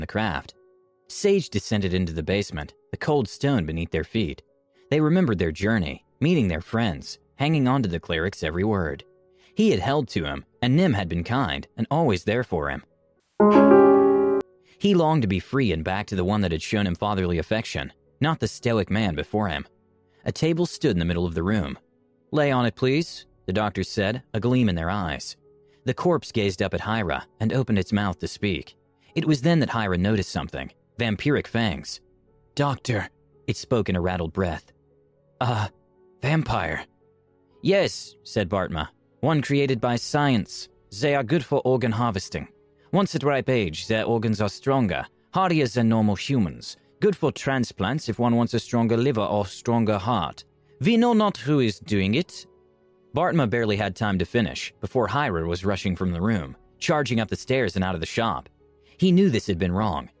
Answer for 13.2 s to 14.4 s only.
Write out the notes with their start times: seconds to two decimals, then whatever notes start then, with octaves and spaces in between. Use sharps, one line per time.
13.40 G#3
13.55 C#4
13.71 G4